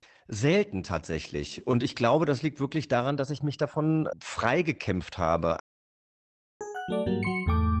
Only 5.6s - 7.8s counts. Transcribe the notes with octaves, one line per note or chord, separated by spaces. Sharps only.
G#4
F#5 F#6
F#3 A3 D5
G#2 F#3 G3 A#3
F#3 C6 C#7
E2 G#2 A3 G5 D6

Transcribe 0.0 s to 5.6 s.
Selten tatsächlich. Und ich glaube, das liegt wirklich daran, dass ich mich davon freigekämpft habe.